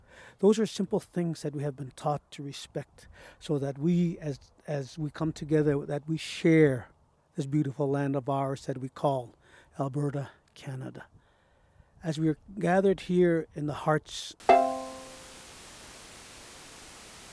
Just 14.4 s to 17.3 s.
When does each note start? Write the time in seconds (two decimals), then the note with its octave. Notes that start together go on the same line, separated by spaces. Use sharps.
14.49 C4 E5 F5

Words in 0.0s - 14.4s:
Those are simple things that we have been taught to respect so that we, as, as we come together, that we share this beautiful land of ours that we call Alberta, Canada. As we are gathered here in the hearts